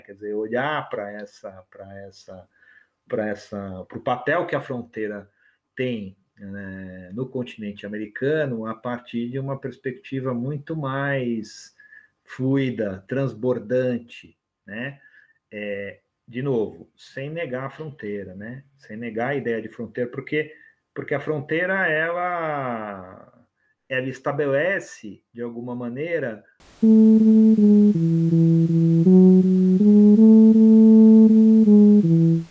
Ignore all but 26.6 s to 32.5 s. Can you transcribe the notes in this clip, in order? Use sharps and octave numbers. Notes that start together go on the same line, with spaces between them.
A3
A3
G#3
E3
E3
E3
F#3
F#3
G#3
A3
A3
A3
G#3
E3